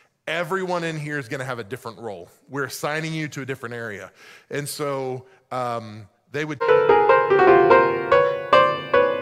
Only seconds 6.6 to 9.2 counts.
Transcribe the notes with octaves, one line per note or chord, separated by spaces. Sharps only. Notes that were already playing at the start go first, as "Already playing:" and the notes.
Already playing: A#4 C5
A4 B4
G#4 A#4
A#4 C5
G4
F#4
F4 G4
A#4 C5
B4 C#5
C5 D5
B4 C#5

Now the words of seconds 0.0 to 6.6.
everyone in here is going to have a different role. We're assigning you to a different area. And so, um, they would